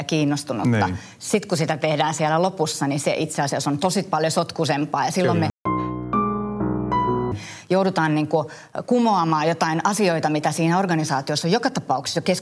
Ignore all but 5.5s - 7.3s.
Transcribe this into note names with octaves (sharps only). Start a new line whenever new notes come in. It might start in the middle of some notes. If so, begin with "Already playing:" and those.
B1 C6
G#3 D6
B1
B5
B2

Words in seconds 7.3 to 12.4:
me joudutaan niin kuin kumoamaan jotain asioita, mitä siinä organisaatiossa on joka tapauksessa,